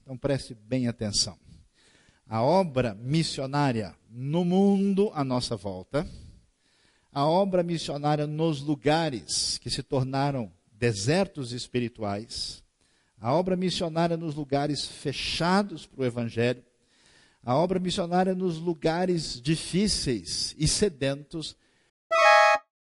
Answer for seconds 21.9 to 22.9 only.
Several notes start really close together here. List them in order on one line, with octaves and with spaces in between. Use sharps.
E5 D#6 C#6 D#5 G#5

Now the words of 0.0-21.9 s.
Então preste bem atenção. A obra missionária no mundo à nossa volta, a obra missionária nos lugares que se tornaram desertos espirituais, a obra missionária nos lugares fechados para o Evangelho, a obra missionária nos lugares difíceis e sedentos